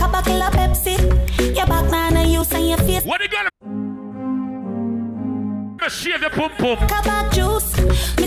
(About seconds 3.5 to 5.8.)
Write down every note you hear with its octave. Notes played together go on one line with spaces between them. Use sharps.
G#2 G#3 C4
G#3 C4
G#2 G3 A#3
G#3 C4